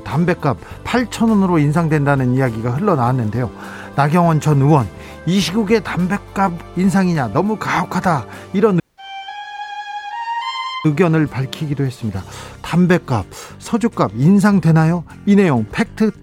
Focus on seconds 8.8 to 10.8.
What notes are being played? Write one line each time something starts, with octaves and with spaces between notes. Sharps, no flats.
G5
G#5
A#5
C6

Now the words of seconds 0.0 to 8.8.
담배값 8천원으로 인상된다는 이야기가 흘러나왔는데요. 나경원 전 의원 이 시국에 담배값 인상이냐 너무 가혹하다 이런